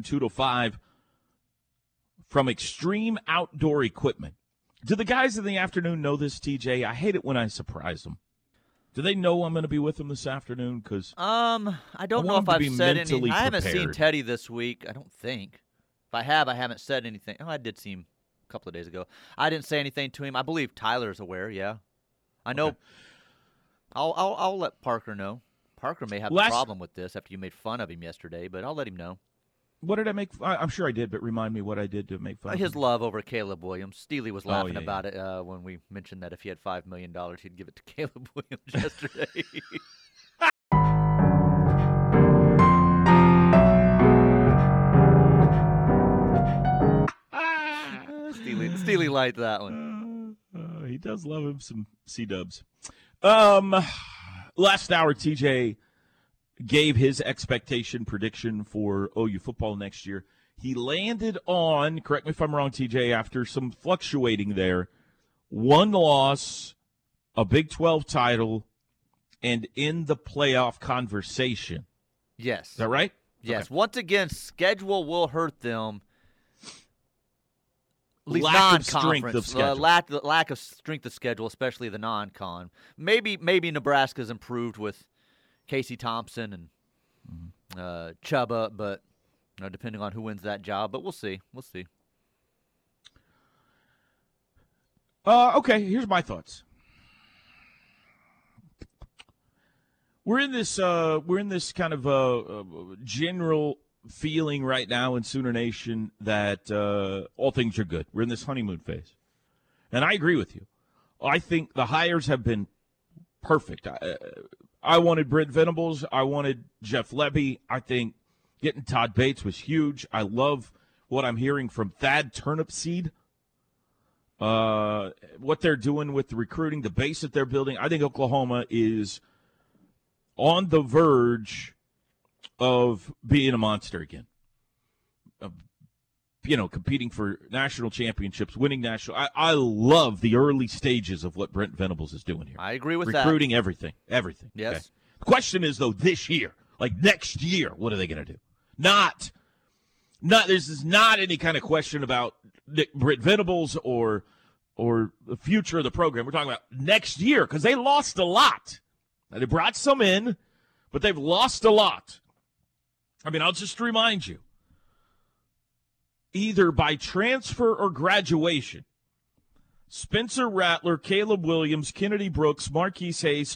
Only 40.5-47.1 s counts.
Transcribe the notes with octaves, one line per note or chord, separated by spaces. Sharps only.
G#1 B5
F#2 D3
F#1
F2 D3 G3 A#3
F2 C6
C3 F3 A#5
B1 E5
B2 G#3
F#1
E2 C#3 E3 G3
G#1
F#2 D#3 G3 B3
F#1 F5
F#5
F#2 D#3 G#3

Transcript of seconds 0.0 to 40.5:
2 to 5, from Extreme Outdoor Equipment. Do the guys in the afternoon know this, TJ? I hate it when I surprise them. Do they know I'm going to be with them this afternoon? Because Um, I don't I know if I've said anything. I haven't seen. Teddy this week. I don't think. If I have, I haven't said anything. Oh, I did see him a couple of days ago. I didn't say anything to him. I believe Tyler's aware. Yeah, I know. Okay. I'll, I'll I'll let Parker know. Parker may have Last- a problem with this after you made fun of him yesterday, but I'll let him know. what did I make? I, I'm sure I did, but remind me what I did to make fun of him? His him. love over Caleb Williams. Steely was Oh, laughing yeah, about it uh, when we mentioned that if he had five million dollars, he'd give it to Caleb Williams yesterday.